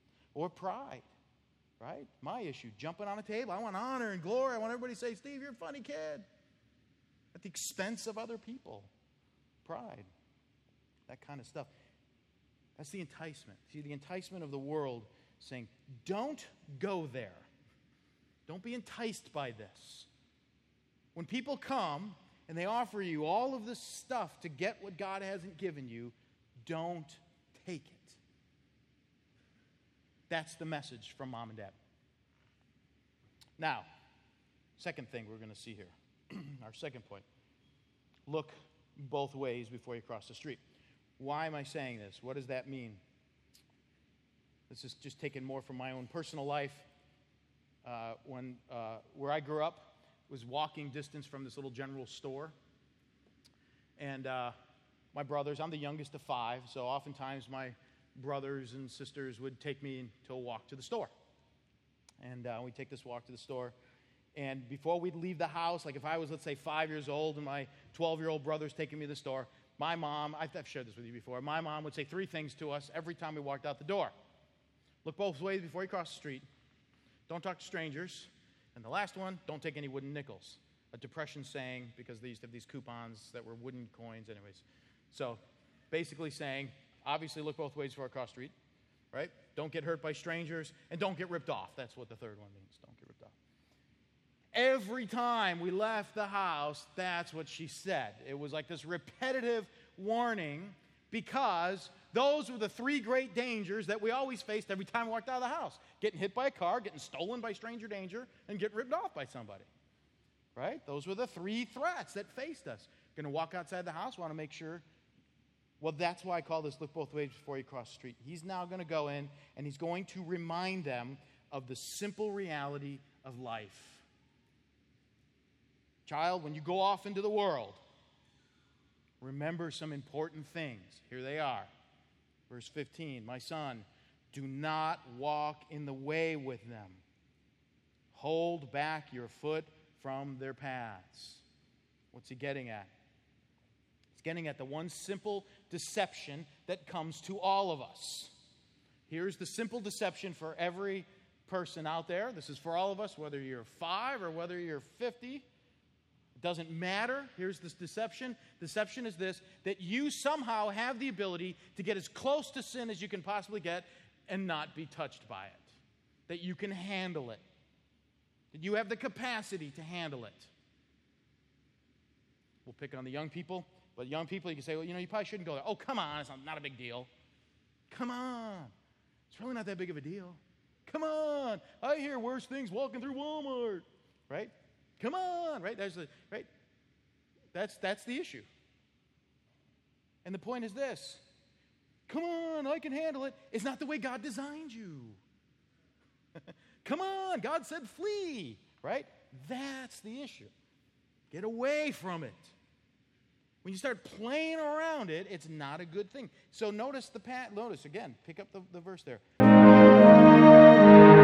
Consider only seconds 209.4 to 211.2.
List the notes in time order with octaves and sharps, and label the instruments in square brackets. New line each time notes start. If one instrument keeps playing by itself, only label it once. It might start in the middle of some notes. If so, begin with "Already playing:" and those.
Already playing: [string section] A#2 G#3 C4 D#4
C5
D#3 A#3 D#4 D#5
D#3 G#3 D#4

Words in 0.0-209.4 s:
Or pride, right? My issue, jumping on a table. I want honor and glory. I want everybody to say, Steve, you're a funny kid. At the expense of other people pride, that kind of stuff. That's the enticement. See, the enticement of the world saying, don't go there. Don't be enticed by this. When people come and they offer you all of this stuff to get what God hasn't given you, don't take it. That's the message from mom and dad. Now, second thing we're going to see here, our second point look both ways before you cross the street. Why am I saying this? What does that mean? This is just taken more from my own personal life. Uh, when uh, where I grew up was walking distance from this little general store, and uh, my brothers. I'm the youngest of five, so oftentimes my brothers and sisters would take me to a walk to the store, and uh, we take this walk to the store. And before we'd leave the house, like if I was, let's say, five years old and my 12 year old brother's taking me to the store, my mom, I've shared this with you before, my mom would say three things to us every time we walked out the door look both ways before you cross the street, don't talk to strangers, and the last one, don't take any wooden nickels. A depression saying because they used to have these coupons that were wooden coins, anyways. So basically saying, obviously look both ways before I cross the street, right? Don't get hurt by strangers, and don't get ripped off. That's what the third one means. Don't get ripped off. Every time we left the house, that's what she said. It was like this repetitive warning because those were the three great dangers that we always faced every time we walked out of the house getting hit by a car, getting stolen by stranger danger, and getting ripped off by somebody. right? Those were the three threats that faced us. Going to walk outside the house, want to make sure. Well, that's why I call this look both ways before you cross the street. He's now going to go in and he's going to remind them of the simple reality of life. Child, when you go off into the world, remember some important things. Here they are. Verse 15 My son, do not walk in the way with them. Hold back your foot from their paths. What's he getting at? He's getting at the one simple deception that comes to all of us. Here's the simple deception for every person out there. This is for all of us, whether you're five or whether you're 50. Doesn't matter. Here's this deception. Deception is this that you somehow have the ability to get as close to sin as you can possibly get and not be touched by it. That you can handle it. That you have the capacity to handle it. We'll pick on the young people, but young people, you can say, well, you know, you probably shouldn't go there. Oh, come on, it's not a big deal. Come on. It's really not that big of a deal. Come on. I hear worse things walking through Walmart. Right? Come on. Right? There's the right. That's that's the issue. And the point is this. Come on, I can handle it. It's not the way God designed you. Come on, God said flee, right? That's the issue. Get away from it. When you start playing around it, it's not a good thing. So notice the pat. Notice again. Pick up the, the verse there.